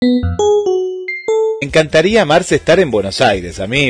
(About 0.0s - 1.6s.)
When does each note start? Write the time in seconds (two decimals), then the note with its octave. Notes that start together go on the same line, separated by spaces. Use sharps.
0.02 B3
0.23 F2
0.39 G#4
0.66 F#4
1.08 C7
1.28 A4